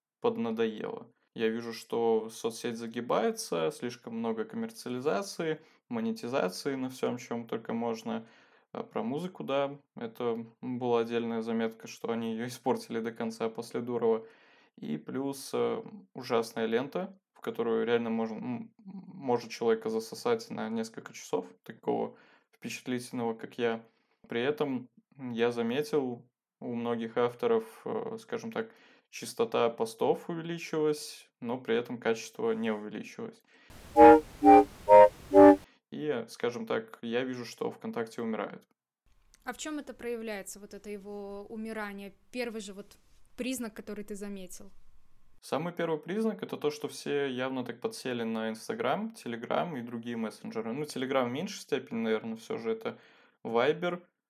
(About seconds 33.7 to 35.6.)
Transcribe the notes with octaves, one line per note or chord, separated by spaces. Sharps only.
D#4 A#4 D5 G#5
D4 G#4 C5 G5
G#4 C5 D#5 A#5
D4 G4 D5 G#5